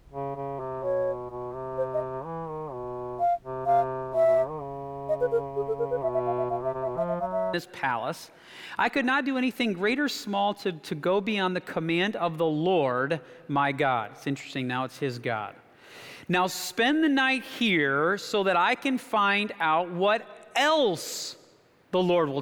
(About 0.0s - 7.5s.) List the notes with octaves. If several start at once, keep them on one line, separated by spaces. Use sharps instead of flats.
C#3
C#3
C3
B2 C#5
B2
C3
C5
D#5
E3
D#3
B2
F5
C3
C3 F5
B2 E5
B2
C3
D#3
C#3
D#5
B4
A#4
G#4
A4
A#4
B4
B2 E5
E5
F5
E5
B2 F5
C3
E5
C3
E5
B2
F3 E5
E5
F#3 F5
E5